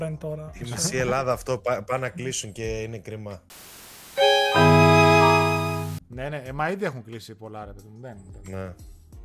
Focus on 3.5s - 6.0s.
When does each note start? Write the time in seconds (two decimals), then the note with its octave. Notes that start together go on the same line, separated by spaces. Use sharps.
4.18 G#4 C#5 G5 G#5
4.55 G2 D#3 B3 E4 G#4 D#6
5.20 A#5 D6